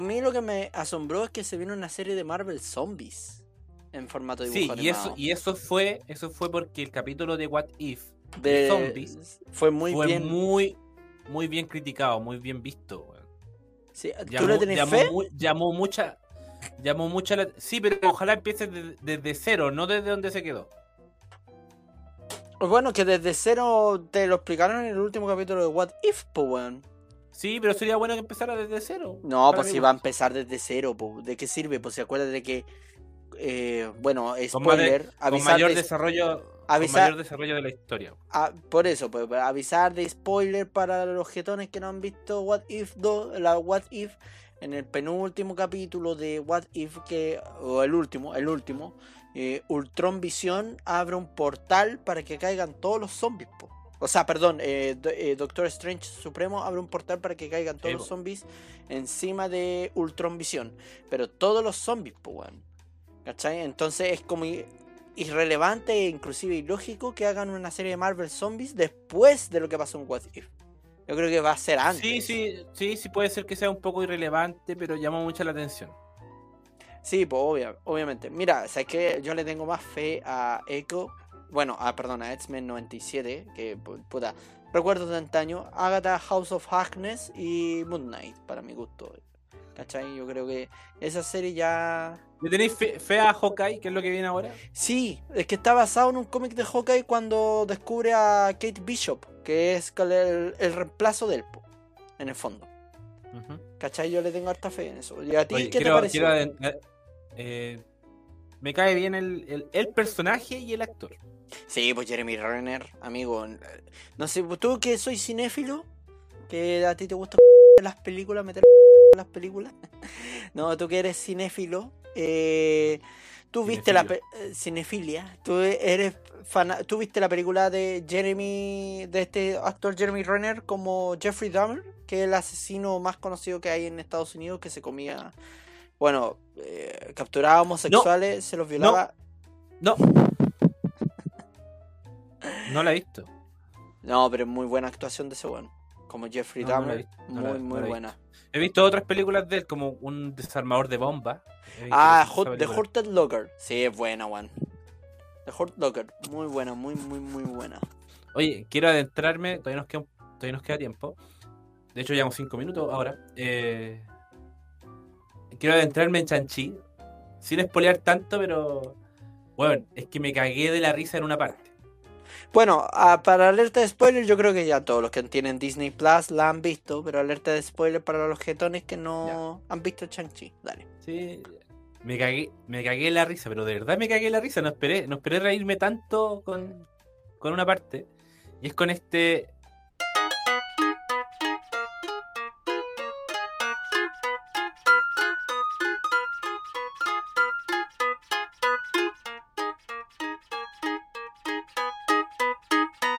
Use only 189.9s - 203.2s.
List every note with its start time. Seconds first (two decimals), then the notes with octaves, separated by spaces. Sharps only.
190.00 F5
190.15 D#4 G#4 F#5
190.31 G#5
190.46 B3 F#5
190.78 D#4 G#4
191.09 B3
191.41 D#4 G#4
191.72 A#3 F5
192.03 F4
192.08 G#4
192.36 A#3
192.67 F4 G#4 B4
192.97 A#3 C#5
193.29 F4 D#5
193.34 G#4
193.60 A#3 F#5
193.92 F4 G#4
194.23 B3
194.55 F4 G#4
194.86 B3 F6
195.17 F4 G#4 F#6
195.49 B3 D#6
195.80 F4 G#4 F#6
196.04 D#6
196.12 B3 F6
196.43 F4 G#4 D#6
196.75 B3 C#6
197.01 F6
197.06 F4 G#4 D#6
197.36 B3 F6
197.69 F4 G#4
198.00 B3
198.31 F4 G#4
198.63 B3 F#6
198.94 F4 G#4
199.26 A#3
199.58 D#4 G#4
199.89 A#3
200.20 D#4 G#4
200.52 A#3 G#5
200.83 D#4 G#4
201.15 A#3
201.45 D#4 G#4
201.77 B3 G#5
202.08 D#4 G#4
202.40 B3
202.71 D#4 G#4
203.02 B3 A#5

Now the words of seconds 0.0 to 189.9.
a mí lo que me asombró es que se viene una serie de Marvel Zombies en formato Sí, dibujo y eso, y eso fue, eso fue porque el capítulo de What If de zombies Fue muy fue bien. muy, muy bien criticado, muy bien visto. Sí, ¿Tú Llamó, le tenés llamó fe? mu- llamó mucha, llamó mucha la- sí, pero ojalá empiece de- desde cero, no desde donde se quedó. Bueno, que desde cero te lo explicaron en el último capítulo de What If, po, weón. Sí, pero sería bueno que empezara desde cero. No, pues si va a empezar desde cero, po. ¿de qué sirve? Pues se acuerda de que, eh, bueno, Con spoiler, con mayor de, desarrollo, con avisar- mayor desarrollo de la historia. ah, por eso, pues avisar de spoiler para los jetones que no han visto What If 2, la What If, en el penúltimo capítulo de What If, que, o el último, el último, eh, Ultron Visión abre un portal para que caigan todos los zombies, po. O sea, perdón, eh, eh, Doctor Strange Supremo abre un portal para que caigan todos Sí, los zombies encima de Ultron Visión. Pero todos los zombies, pues, weón. ¿Cachai? Entonces es como irrelevante e inclusive ilógico que hagan una serie de Marvel Zombies después de lo que pasó en What If. Yo creo que va a ser antes. Sí, sí, sí, sí puede ser que sea un poco irrelevante, pero llama mucho la atención. Sí, pues obvia- obviamente. Mira, ¿sabes qué? Yo le tengo más fe a Echo. Bueno, a, perdón, a X-Men 97. Que, pu- puta, recuerdos de antaño. Agatha, House of Harkness y Moon Knight, para mi gusto. ¿Cachai? Yo creo que esa serie ya... ¿Le tenéis fe, fe a Hawkeye, que es lo que viene ahora? Sí, es que está basado en un cómic de Hawkeye cuando descubre a Kate Bishop, que es el, el reemplazo del po, en el fondo. Ujú. ¿Cachai? Yo le tengo harta fe en eso. ¿Y a ti Oye, qué quiero- te pareció? quiero eh, me cae bien el, el- el personaje y el actor. Sí, pues Jeremy Renner, amigo. No sé, pues, tú que soy cinéfilo, que a ti te gusta las películas, meter las películas. No, tú que eres cinéfilo, eh, tú viste la eh, cinefilia, tú eres tú viste la película de Jeremy, de este actor Jeremy Renner como Jeffrey Dahmer, que es el asesino más conocido que hay en Estados Unidos, que se comía, bueno, eh, capturaba homosexuales, se los violaba. No. No la he visto. No, pero es muy buena actuación de ese weón. Como Jeffrey No, Dahmer. no muy, muy buena. He visto otras películas de él, como un desarmador de visto Ah, Hot, The. Hurt Locker. Sí, es buena, weón. The Hurt Locker. Muy buena, muy, muy, muy buena. Oye, quiero adentrarme, todavía nos queda, todavía nos queda tiempo. De hecho, llevamos cinco minutos ahora. Eh, quiero adentrarme en Chanchi. Sin espolear tanto, pero. Bueno, es que me cagué de la risa en una parte. Bueno, para alerta de spoiler, yo creo que ya todos los que tienen Disney Plus la han visto, pero alerta de spoiler para los jetones que no han visto Shang-Chi. Dale. Sí. Me cagué, me cagué la risa, pero de verdad me cagué la risa. No esperé, no esperé reírme tanto con, con una parte. Y es con este